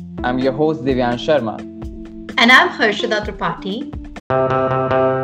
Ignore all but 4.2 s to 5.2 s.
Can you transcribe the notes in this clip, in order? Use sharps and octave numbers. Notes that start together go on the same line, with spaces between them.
C3
C3
C3
C3